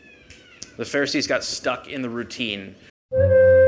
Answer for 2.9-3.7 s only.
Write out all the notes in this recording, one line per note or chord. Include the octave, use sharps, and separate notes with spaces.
F#2 C5
C#5
C5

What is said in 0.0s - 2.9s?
The Pharisees got stuck in the routine